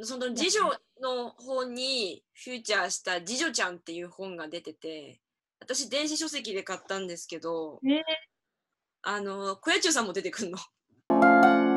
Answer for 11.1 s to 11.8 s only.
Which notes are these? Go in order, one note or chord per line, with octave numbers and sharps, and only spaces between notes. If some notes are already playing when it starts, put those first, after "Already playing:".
Already playing: F3 A3 C#4 D5
F5
F#5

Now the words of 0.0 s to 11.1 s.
その次女の方にフューチャーした「次女ちゃん」っていう本が出てて私電子書籍で買ったんですけど、えー、あの、小屋中さんも出てくるの。